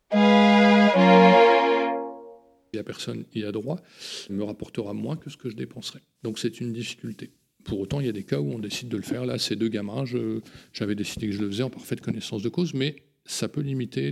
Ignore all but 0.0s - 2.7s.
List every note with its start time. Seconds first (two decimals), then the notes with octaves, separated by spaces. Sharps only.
0.13 G#3 G#4 B4 F5
0.95 F#3 A#3 C#4 F4 A#4